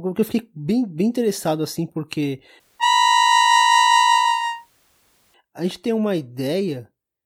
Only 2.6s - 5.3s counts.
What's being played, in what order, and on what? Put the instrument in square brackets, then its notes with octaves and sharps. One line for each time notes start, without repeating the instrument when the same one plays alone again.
[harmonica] A#5 B5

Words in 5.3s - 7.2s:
a gente tem uma ideia